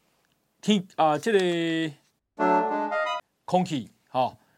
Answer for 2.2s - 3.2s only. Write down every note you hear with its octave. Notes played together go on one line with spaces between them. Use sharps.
F#3 A3 D4
G#3 D4
D#5 F5
B5 D#6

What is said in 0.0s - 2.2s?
天啊，这个